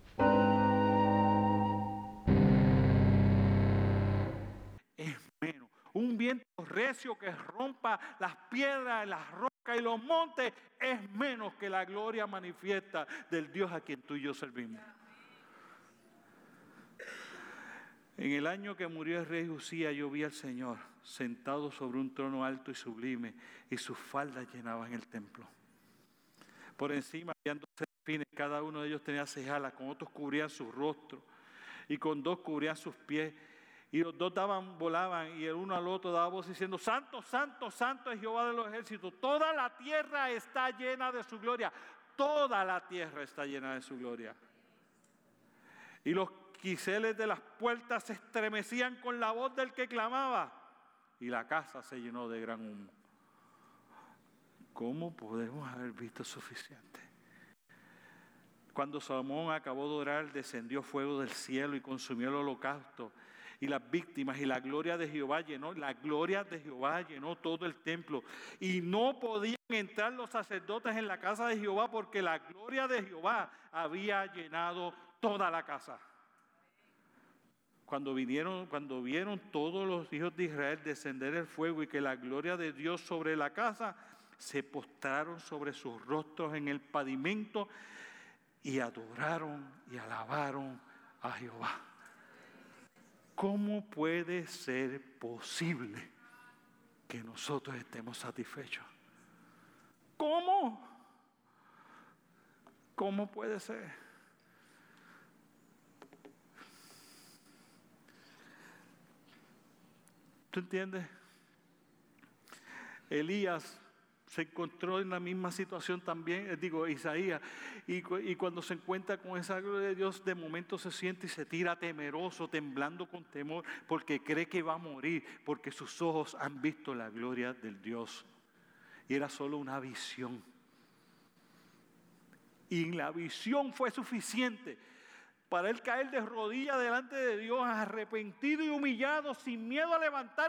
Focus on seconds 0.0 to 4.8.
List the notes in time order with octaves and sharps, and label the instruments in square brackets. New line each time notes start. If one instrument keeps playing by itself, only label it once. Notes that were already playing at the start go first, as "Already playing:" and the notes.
[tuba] G#2 [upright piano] C4 D4 B4 [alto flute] G5 [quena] A#5
[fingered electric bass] G1 G2 C3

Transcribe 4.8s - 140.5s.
es menos un viento recio que rompa las piedras, las rocas y los montes es menos que la gloria manifiesta del Dios a quien tú y yo servimos. En el año que murió el rey Usía, yo vi al Señor sentado sobre un trono alto y sublime, y sus faldas llenaban el templo. Por encima habían dos serafines, cada uno de ellos tenía seis alas, con otros cubrían su rostro, y con dos cubrían sus pies, y los dos daban, volaban y el uno al otro daba voz diciendo, Santo, Santo, Santo es Jehová de los ejércitos. Toda la tierra está llena de su gloria. Toda la tierra está llena de su gloria. Y los quiseles de las puertas se estremecían con la voz del que clamaba. Y la casa se llenó de gran humo. ¿Cómo podemos haber visto suficiente? Cuando Salomón acabó de orar, descendió fuego del cielo y consumió el holocausto y las víctimas y la gloria de Jehová llenó, la gloria de Jehová llenó todo el templo y no podían entrar los sacerdotes en la casa de Jehová porque la gloria de Jehová había llenado toda la casa. Cuando vinieron, cuando vieron todos los hijos de Israel descender el fuego y que la gloria de Dios sobre la casa, se postraron sobre sus rostros en el pavimento y adoraron y alabaron a Jehová. ¿Cómo puede ser posible que nosotros estemos satisfechos? ¿Cómo? ¿Cómo puede ser? ¿Tú entiendes? Elías se encontró en la misma situación también, eh, digo, Isaías, y, y, cuando se encuentra con esa gloria de Dios, de momento se siente y se tira temeroso, temblando con temor, porque cree que va a morir, porque sus ojos han visto la gloria del Dios. Y era solo una visión. Y la visión fue suficiente para él caer de rodillas delante de Dios, arrepentido y humillado, sin miedo a levantar